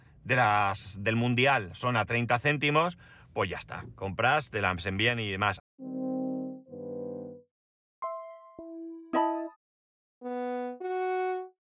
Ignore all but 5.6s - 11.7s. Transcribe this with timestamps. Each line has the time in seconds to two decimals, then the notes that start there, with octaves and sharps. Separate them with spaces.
5.81 D#3 G3 C4
6.68 G2 D#3 B3 B4 C5
8.02 E5 C6
8.59 E4
9.13 E4 D#5 A5 B5 D#6
10.23 B3
10.81 F#4